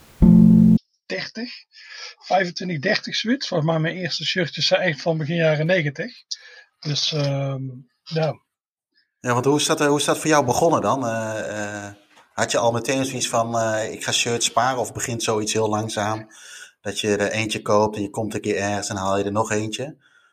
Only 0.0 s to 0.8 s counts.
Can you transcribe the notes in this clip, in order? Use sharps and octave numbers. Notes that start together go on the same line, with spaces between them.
B1 B2 F3 A3